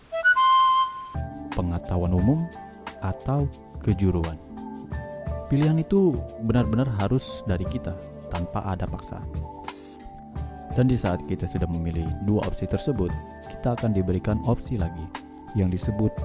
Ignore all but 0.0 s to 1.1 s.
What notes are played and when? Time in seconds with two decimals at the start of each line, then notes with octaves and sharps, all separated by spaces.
0.12 E5
0.24 F#6
0.36 C6